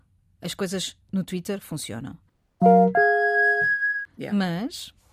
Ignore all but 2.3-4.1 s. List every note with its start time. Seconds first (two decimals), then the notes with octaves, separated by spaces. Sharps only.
2.62 F#3 A#4 F5
2.95 G#4 F5 G#6